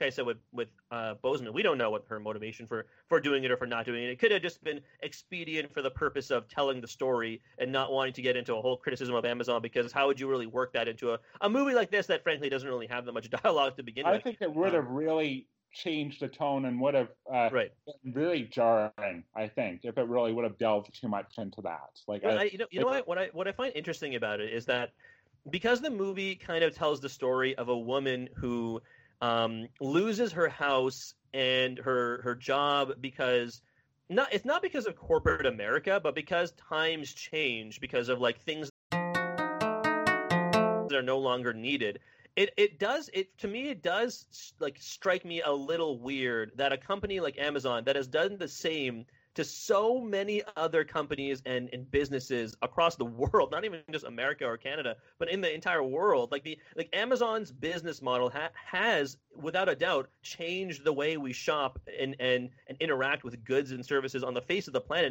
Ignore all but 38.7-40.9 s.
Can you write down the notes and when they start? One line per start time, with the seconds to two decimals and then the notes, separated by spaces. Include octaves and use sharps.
38.92 F3
39.15 F#4
39.38 D#4
39.61 A3
39.84 D#4
40.07 F#4
40.30 F3
40.53 A3